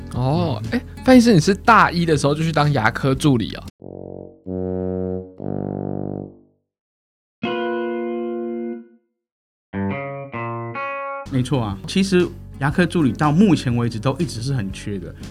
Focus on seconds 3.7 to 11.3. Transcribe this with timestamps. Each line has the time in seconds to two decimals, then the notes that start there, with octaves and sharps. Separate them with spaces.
3.81 F#1
4.47 F#2
5.40 G1
7.43 A#3 F4 B4
9.74 G2
9.91 C#3
10.34 A#2
10.75 C#4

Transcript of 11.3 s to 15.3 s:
没错啊，其实。牙科助理到目前为止都一直是很缺的，